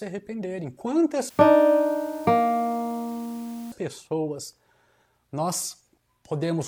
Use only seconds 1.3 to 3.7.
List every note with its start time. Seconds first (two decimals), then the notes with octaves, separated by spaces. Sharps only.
1.39 D4 D#4
2.27 A#3